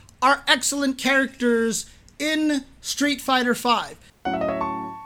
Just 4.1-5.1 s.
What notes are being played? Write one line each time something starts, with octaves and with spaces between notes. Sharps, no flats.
A2 F#3 C#4 F#5
E5
D#5
C#5 E5
A5 C#6